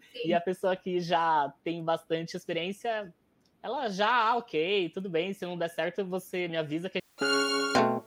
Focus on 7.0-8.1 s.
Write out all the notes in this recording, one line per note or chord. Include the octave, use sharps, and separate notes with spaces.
C#4 G#4 C#6 F6 F#6
B2 A3 C4 F5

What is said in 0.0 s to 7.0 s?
Sim. E a pessoa que já tem bastante experiência, ela já, ah, ok, tudo bem, se não der certo, você me avisa que a